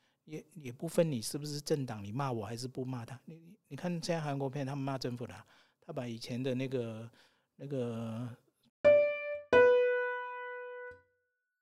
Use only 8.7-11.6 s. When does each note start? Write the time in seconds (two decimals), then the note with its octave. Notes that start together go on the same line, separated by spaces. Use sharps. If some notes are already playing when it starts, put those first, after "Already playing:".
8.85 D5
9.53 B4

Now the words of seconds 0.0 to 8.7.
也也不分你是不是政党，你骂我还是不骂他。你你看现在韩国片，他们骂政府的。他把以前的那个那个